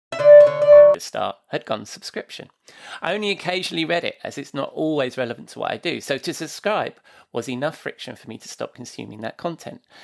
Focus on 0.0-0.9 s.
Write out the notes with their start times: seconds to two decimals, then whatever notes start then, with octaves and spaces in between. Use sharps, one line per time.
0.12 E5
0.19 D3 D5
0.40 C#5
0.47 D3
0.62 D5
0.75 F#3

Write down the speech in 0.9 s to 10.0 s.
the start, had gone subscription. I only occasionally read it as it's not always relevant to what I do, so to subscribe was enough friction for me to stop consuming that content.